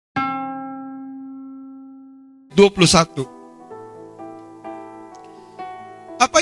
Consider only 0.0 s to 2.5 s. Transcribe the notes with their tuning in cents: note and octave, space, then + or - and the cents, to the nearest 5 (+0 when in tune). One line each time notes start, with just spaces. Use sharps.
C4 +40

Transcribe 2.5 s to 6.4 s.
21. Apa